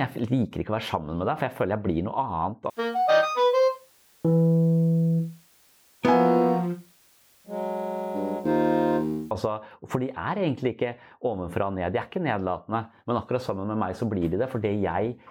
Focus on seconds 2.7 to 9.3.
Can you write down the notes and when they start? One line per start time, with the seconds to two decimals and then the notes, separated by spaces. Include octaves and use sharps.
2.78 A#3
2.95 F#5
3.09 D5 D#5 G5
3.22 D#6
3.37 B4
3.54 C5
4.25 E3
6.05 F3 A#3 B3 E4 F#4 G#5 A#5
7.47 F#3 G#3
8.15 G2
8.45 D#2 D#4 F4 C5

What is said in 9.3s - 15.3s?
Altså, for de er egentlig ikke ovenfra og ned, de er ikke nedlatende. Men akkurat sammen med meg så blir de det, fordi jeg